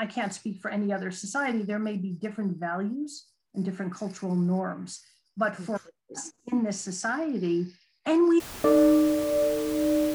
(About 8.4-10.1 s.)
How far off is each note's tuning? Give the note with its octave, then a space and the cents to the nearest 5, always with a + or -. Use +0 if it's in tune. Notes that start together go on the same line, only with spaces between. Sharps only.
D#4 -20 A4 +30 D5 +0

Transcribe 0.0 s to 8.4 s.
I can't speak for any other society. There may be different values and different cultural norms, but for us in this society, and we